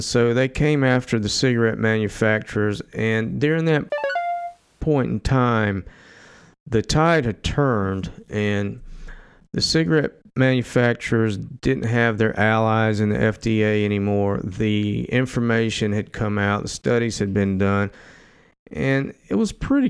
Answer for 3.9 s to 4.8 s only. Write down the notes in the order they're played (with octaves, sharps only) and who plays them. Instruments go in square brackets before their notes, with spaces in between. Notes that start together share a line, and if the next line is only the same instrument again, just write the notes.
[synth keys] D5
A5
C#5
F#6
F5